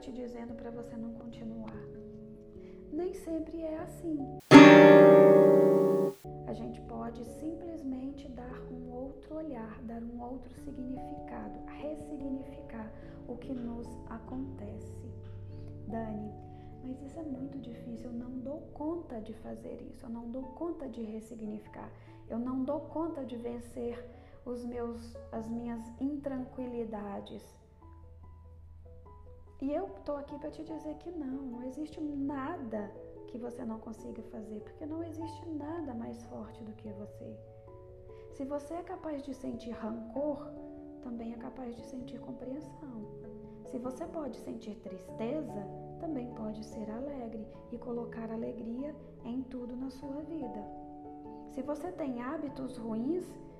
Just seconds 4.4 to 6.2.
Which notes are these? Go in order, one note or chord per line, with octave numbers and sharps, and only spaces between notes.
D#3 F#3 G3 C#4 D4